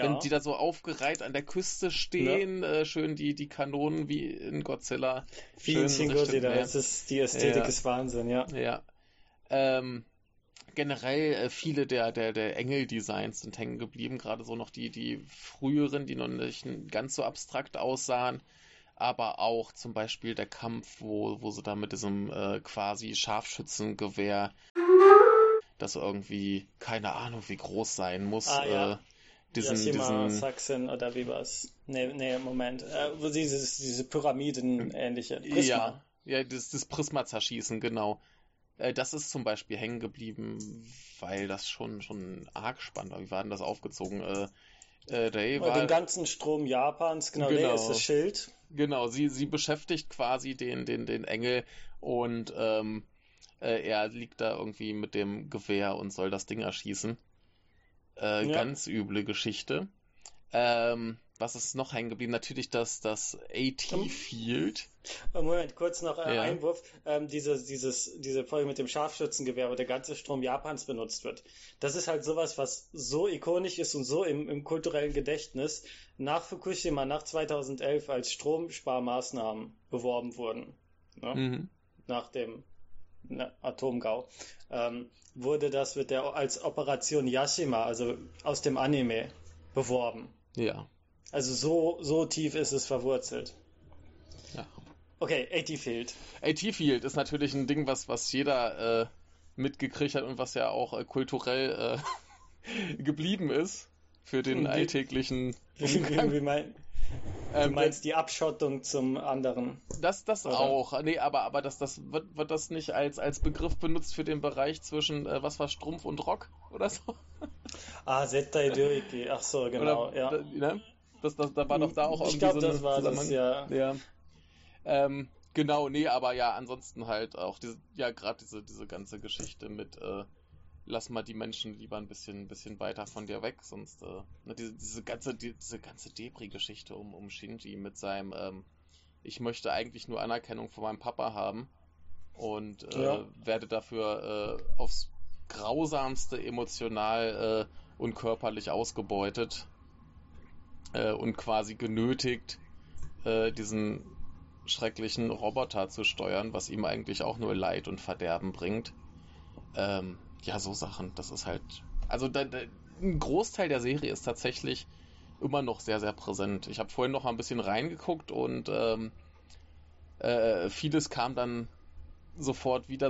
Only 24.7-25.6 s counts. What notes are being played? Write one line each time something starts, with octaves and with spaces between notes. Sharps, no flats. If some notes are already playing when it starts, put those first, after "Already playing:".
F4
F#4
G4
G#4
B4
A4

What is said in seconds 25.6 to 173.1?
das irgendwie, keine Ahnung, wie groß sein muss, ah, ja. äh, diesen, Yashima diesen Saxon oder wie war's? Nee, nee, Moment. Äh, dieses, diese Pyramiden ähnliche. Prisma. Ja, ja, das, das Prisma zerschießen, genau. Äh, das ist zum Beispiel hängen geblieben, weil das schon, schon arg spannend war. Wie war denn das aufgezogen? Äh, äh, Rei war, den ganzen Strom Japans, genau, genau. Rei ist das Schild. Genau, sie, sie beschäftigt quasi den, den, den Engel und ähm, äh, er liegt da irgendwie mit dem Gewehr und soll das Ding erschießen. Äh, ja. Ganz üble Geschichte. Ähm, was ist noch hängen geblieben? Natürlich das, das AT-Field. Moment, kurz noch ein ja. Einwurf. Ähm, diese, dieses, diese Folge mit dem Scharfschützengewehr, wo der ganze Strom Japans benutzt wird. Das ist halt sowas, was so ikonisch ist und so im, im kulturellen Gedächtnis nach Fukushima, nach 2011 als Stromsparmaßnahmen beworben wurden. Ne? Mhm. Nach dem ne, Atomgau. Ähm, wurde das wird der als Operation Yashima, also aus dem Anime, beworben. Ja. Also so, so tief ist es verwurzelt. Ja. Okay, AT-Field. AT-Field ist natürlich ein Ding, was, was jeder äh, mitgekriegt hat und was ja auch äh, kulturell äh, geblieben ist für den alltäglichen. Wie, wie mein, du ähm, meinst die Abschottung zum anderen? Das, das oder? auch. Nee, aber, aber das, das wird, wird das nicht als, als Begriff benutzt für den Bereich zwischen, äh, was war Strumpf und Rock oder so? Ah, Zettai Dyoiki. Ach so, genau, oder, ja. Da, ne? Das, das, da war doch da auch irgendwie ich glaub, so das war das, ja. ja. Ähm, genau, nee, aber ja, ansonsten halt auch diese, ja, gerade diese, diese ganze Geschichte mit, äh, lass mal die Menschen lieber ein bisschen, ein bisschen weiter von dir weg, sonst, äh, ne, diese, diese ganze, die, diese ganze Debris-Geschichte um, um Shinji mit seinem, ähm, ich möchte eigentlich nur Anerkennung von meinem Papa haben und äh, ja. werde dafür äh, aufs grausamste emotional äh, und körperlich ausgebeutet äh, und quasi genötigt, äh, diesen schrecklichen Roboter zu steuern, was ihm eigentlich auch nur Leid und Verderben bringt. Ähm, ja, so Sachen, das ist halt. Also da, da, ein Großteil der Serie ist tatsächlich immer noch sehr, sehr präsent. Ich habe vorhin noch mal ein bisschen reingeguckt und ähm, äh, vieles kam dann sofort wieder.